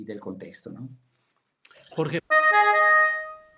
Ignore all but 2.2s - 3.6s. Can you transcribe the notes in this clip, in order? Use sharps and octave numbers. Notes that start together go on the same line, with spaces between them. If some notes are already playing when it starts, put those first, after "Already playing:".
D#5
D#5
G#4
G#4
D#5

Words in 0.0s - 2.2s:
del contexto, ¿no? Jorge,